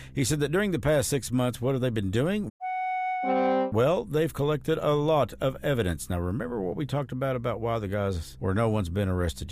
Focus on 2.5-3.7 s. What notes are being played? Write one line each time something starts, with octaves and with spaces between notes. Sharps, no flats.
F#5
G3 C4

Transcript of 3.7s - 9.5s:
Well, they've collected a lot of evidence. Now, remember what we talked about about why the guys where no one's been arrested